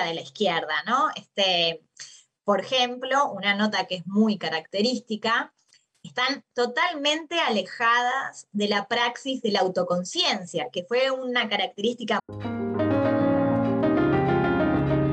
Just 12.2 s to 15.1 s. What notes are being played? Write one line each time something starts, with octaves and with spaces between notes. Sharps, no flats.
G#2
A#3
G3
G#2
D#4
A#2 C#4
A#3 D#4
F3 C#4
A#2
A#3
G3
C3 D#4
C#2 F4
F2 G4
G#3 F4
C#3 F4
F2 D#4
C#2
G3 D#4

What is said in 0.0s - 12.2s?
de la izquierda, ¿no? Este, por ejemplo, una nota que es muy característica están totalmente alejadas de la praxis de la autoconciencia, que fue una característica